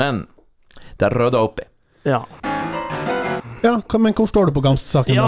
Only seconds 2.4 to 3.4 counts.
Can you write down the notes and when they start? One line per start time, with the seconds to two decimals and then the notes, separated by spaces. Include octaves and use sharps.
2.44 G#2 D#3 C#4
2.59 E2 A2
2.72 C5 D5 A#5 B5
2.89 D#2 B2 D3
3.06 C2 B3 F4 B4 F#5 B5
3.21 D2 F#3 A#3 B4 E5